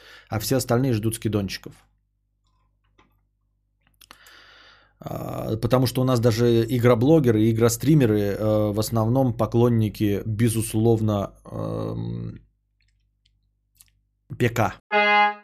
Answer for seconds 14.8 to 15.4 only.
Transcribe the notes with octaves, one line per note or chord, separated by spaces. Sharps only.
G#3 G#4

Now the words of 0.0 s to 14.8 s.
А все остальные ждут скидончиков. А, потому что у нас даже игроблогеры игростримеры э, в основном поклонники, безусловно, эм, ПК,